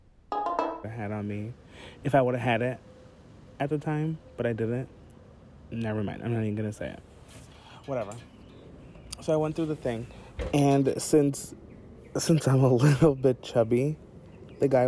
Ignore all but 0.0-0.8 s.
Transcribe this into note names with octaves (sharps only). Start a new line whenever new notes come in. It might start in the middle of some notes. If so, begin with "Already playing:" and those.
G#4
F4
E4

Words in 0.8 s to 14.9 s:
have had on me, if I would have had it at the time, but I didn't. Never mind. I'm not even gonna say it. Whatever. So I went through the thing, and since since I'm a little bit chubby, the guy